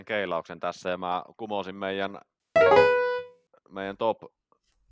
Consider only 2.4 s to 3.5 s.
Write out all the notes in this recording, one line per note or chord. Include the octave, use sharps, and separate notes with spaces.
E5
A#4
C#5
G#4
B4